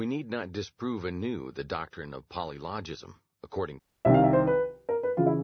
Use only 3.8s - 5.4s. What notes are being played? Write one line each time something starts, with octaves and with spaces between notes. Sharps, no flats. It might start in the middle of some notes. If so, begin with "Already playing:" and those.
C2 C3 D#3 E5
F5
E5
C5
B4
A#4
B4
C#3 E3 F4
E4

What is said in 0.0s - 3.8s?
need not disprove anew the doctrine of polylogism, according